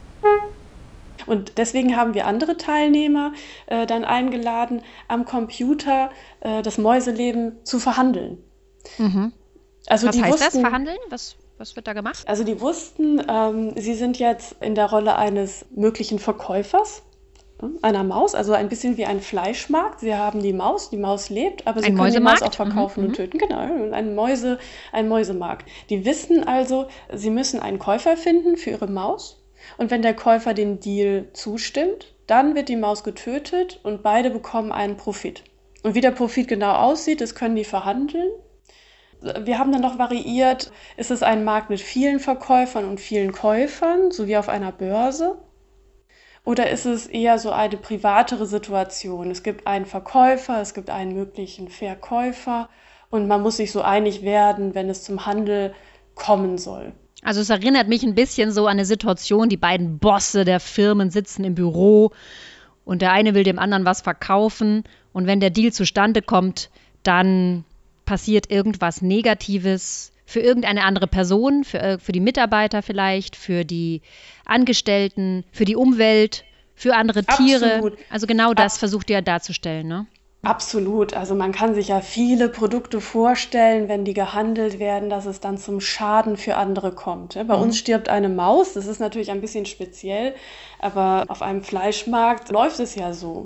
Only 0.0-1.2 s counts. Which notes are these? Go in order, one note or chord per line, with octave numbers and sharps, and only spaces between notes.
G#4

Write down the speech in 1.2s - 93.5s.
Und deswegen haben wir andere Teilnehmer äh, dann eingeladen, am Computer äh, das Mäuseleben zu verhandeln. Mhm. Also was heißt wussten, das, verhandeln? Was Was wird da gemacht? Also die wussten, ähm, sie sind jetzt in der Rolle eines möglichen Verkäufers hm, einer Maus, also ein bisschen wie ein Fleischmarkt. Sie haben die Maus, die Maus lebt, aber sie ein können die Maus auch verkaufen mhm. und töten. Genau, ein, Mäuse, ein Mäusemarkt. Die wissen also, sie müssen einen Käufer finden für ihre Maus. Und wenn der Käufer dem Deal zustimmt, dann wird die Maus getötet und beide bekommen einen Profit. Und wie der Profit genau aussieht, das können die verhandeln. Wir haben dann noch variiert, ist es ein Markt mit vielen Verkäufern und vielen Käufern, so wie auf einer Börse? Oder ist es eher so eine privatere Situation? Es gibt einen Verkäufer, es gibt einen möglichen Verkäufer und man muss sich so einig werden, wenn es zum Handel kommen soll. Also es erinnert mich ein bisschen so an eine Situation, die beiden Bosse der Firmen sitzen im Büro und der eine will dem anderen was verkaufen und wenn der Deal zustande kommt, dann passiert irgendwas Negatives für irgendeine andere Person, für, äh, für die Mitarbeiter vielleicht, für die Angestellten, für die Umwelt, für andere Tiere. Absolut. Also genau das Ab versucht ihr darzustellen, ne? Absolut. Also man kann sich ja viele Produkte vorstellen, wenn die gehandelt werden, dass es dann zum Schaden für andere kommt. Bei mhm. uns stirbt eine Maus, das ist natürlich ein bisschen speziell, aber auf einem Fleischmarkt läuft es ja so.